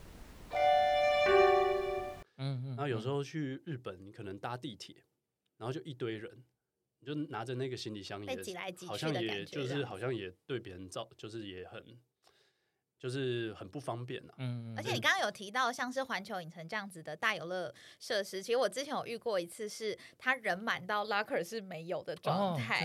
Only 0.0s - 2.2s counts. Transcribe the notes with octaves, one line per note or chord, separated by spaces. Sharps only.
D5 F5 F#5 C7
F#4 G4